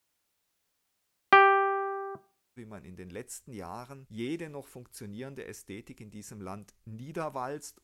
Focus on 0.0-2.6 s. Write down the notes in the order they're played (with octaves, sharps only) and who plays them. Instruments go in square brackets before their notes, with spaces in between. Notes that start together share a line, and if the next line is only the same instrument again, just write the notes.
[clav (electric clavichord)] G4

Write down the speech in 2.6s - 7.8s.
wie man in den letzten Jahren jede noch funktionierende Ästhetik in diesem Land niederwalzt